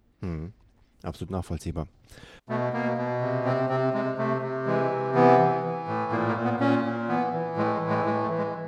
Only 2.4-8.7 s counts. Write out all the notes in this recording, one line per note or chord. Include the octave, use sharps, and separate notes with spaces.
B2 A3
B2 A#3
B2
C3
C3 C4
C3 C4
C3 G#3
C3 A3
C3
E3 G#3
C3
E3 B3
E3
E3
A2
A#2 A#3
A#3
A#2
B3
A#2 C#4
A#2
E3 B3
E3
A2 G#3
G#3
E3
G#3
A2 G#3
A3
E3
G#3